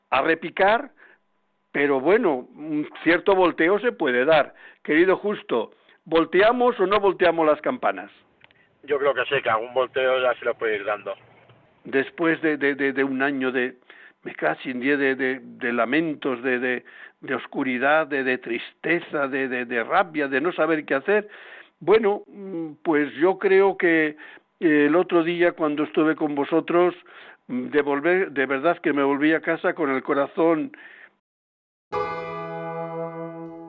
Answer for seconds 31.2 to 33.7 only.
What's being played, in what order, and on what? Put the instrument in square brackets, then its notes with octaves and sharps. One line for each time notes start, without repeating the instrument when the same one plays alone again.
[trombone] E3 [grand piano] G#4 B4 D6